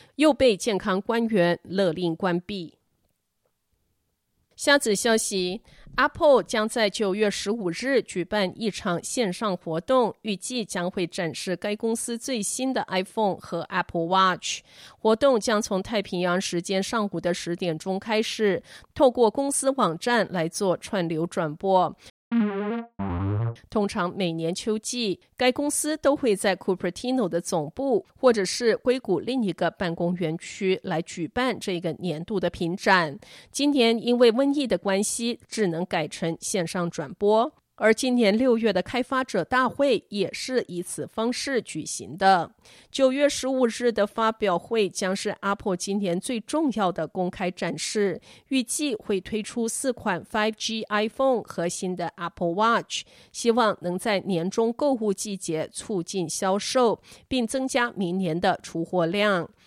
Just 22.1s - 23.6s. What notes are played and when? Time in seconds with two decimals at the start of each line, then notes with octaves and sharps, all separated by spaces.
22.31 A#3
22.41 G#3
22.50 G3
22.60 G#3
22.70 A#3
22.99 G2
23.09 F2
23.19 G2
23.30 G#2
23.39 A#2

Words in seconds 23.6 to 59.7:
通常每年秋季，该公司都会在 Cupertino 的总部或者是硅谷另一个办公园区来举办这个年度的评展。今年因为瘟疫的关系，只能改成线上转播，而今年六月的开发者大会也是以此方式举行的。九月十五日的发表会将是 Apple 今年最重要的公开展示，预计会推出四款 5G iPhone 和新的 Apple Watch，希望能在年中购物季节促进销售，并增加明年的出货量。